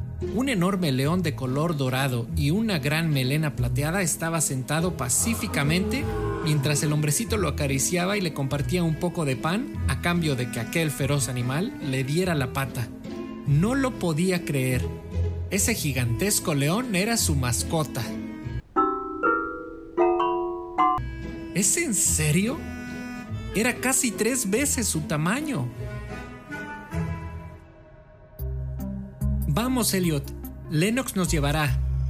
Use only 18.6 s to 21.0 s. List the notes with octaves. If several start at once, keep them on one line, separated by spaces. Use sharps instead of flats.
C#4 D#4 F#4 G4 E6
E4 G#4 A#4 B4
F4 A4 E5 F#5 A#5
B5 C#6
D#4 F#5 A#5 C6 D6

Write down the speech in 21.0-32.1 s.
¿Es en serio? Era casi tres veces su tamaño. Vamos, Elliot. Lennox nos llevará.